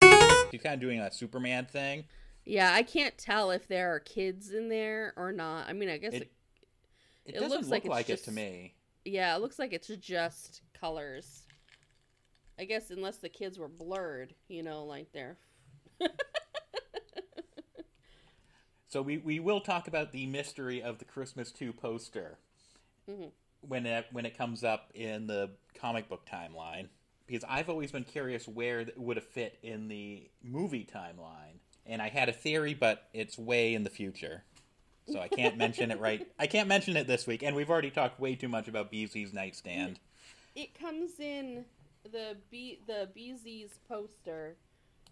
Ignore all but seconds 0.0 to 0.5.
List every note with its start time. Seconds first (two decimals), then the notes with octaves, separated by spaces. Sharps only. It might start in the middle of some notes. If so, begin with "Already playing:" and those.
0.02 F#4
0.12 G#4
0.21 A#4
0.29 B4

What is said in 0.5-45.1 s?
He's kind of doing a Superman thing. yeah, I can't tell if there are kids in there or not. I mean, I guess It- it, It, It doesn't looks look like like, it's it to me. yeah, it looks like it's just colors. I guess unless the kids were blurred, you know, like they're So we, we will talk about the mystery of the Christmas 2 poster Mhm. when it, when it comes up in the comic book timeline. Because I've always been curious where it would have fit in the movie timeline. And I had a theory, but it's way in the future. So I can't mention it right. I can't mention it this week. And we've already talked way too much about BZ's nightstand. it comes in the B the BZ's poster